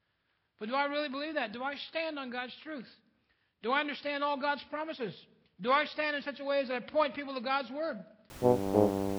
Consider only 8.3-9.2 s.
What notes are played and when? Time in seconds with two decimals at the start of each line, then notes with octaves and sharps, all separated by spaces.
8.42 G2 B2
8.74 G#2